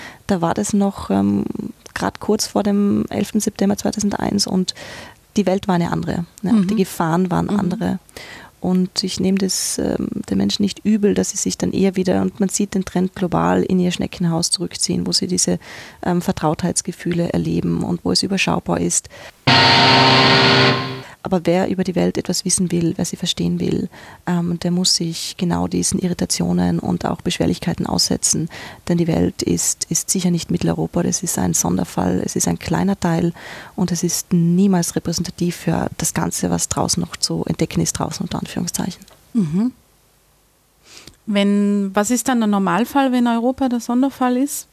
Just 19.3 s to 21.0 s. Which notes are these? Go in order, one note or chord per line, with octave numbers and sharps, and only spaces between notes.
C3 A#3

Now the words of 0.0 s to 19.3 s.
da war das noch ähm, gerade kurz vor dem 11. September 2001 und die Welt war eine andere. Ja, mhm. Die Gefahren waren mhm. Und ich nehme das ähm, den Menschen nicht übel, dass sie sich dann eher wieder, und man sieht den Trend global, in ihr Schneckenhaus zurückziehen, wo sie diese ähm, Vertrautheitsgefühle erleben und wo es überschaubar ist.